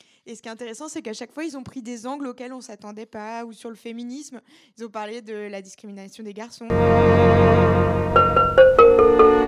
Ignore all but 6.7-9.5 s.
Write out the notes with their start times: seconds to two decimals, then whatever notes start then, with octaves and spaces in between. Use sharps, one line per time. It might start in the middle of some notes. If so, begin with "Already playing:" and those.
Already playing: F#2 C#3 F3 A#3 D#4
8.16 B4
8.37 B4
8.58 C5
8.78 A#3 D4 F#4 A#4
8.99 A4
9.19 A4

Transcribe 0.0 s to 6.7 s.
Et ce qui est intéressant, c'est qu'à chaque fois, ils ont pris des angles auxquels on s'attendait pas, ou sur le féminisme, ils ont parlé de la discrimination des garçons.